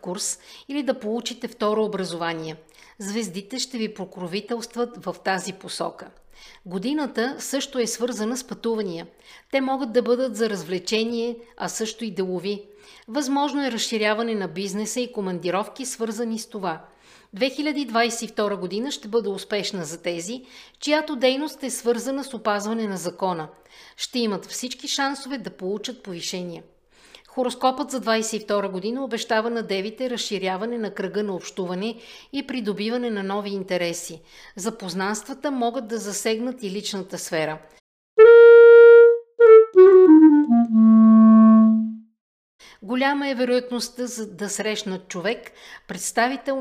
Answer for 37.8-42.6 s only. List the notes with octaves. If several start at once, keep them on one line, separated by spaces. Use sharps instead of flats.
A4
A#4
A#4
A4
F#4
G4
F#4
D#4
D#4
D4
A#3
A3